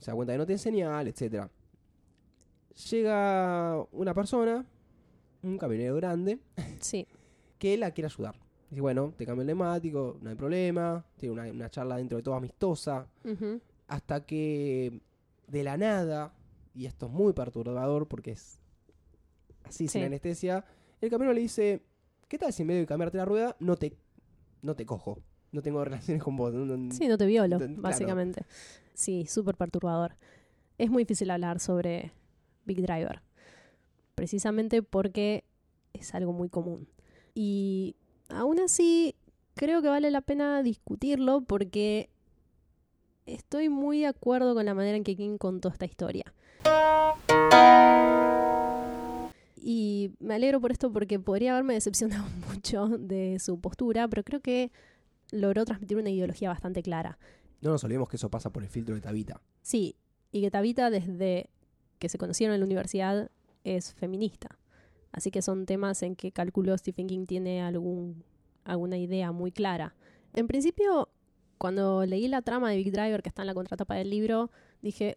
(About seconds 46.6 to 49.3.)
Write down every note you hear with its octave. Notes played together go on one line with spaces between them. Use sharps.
D#4
D#3
B3 D#4 E4 A#4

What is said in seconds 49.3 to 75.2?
Y me alegro por esto porque podría haberme decepcionado mucho de su postura, pero creo que logró transmitir una ideología bastante clara. No nos olvidemos que eso pasa por el filtro de Tabita. Sí, y que Tabita desde que se conocieron en la universidad es feminista. Así que son temas en que calculo Stephen King tiene algún, alguna idea muy clara. En principio, cuando leí la trama de Big Driver que está en la contratapa del libro, dije,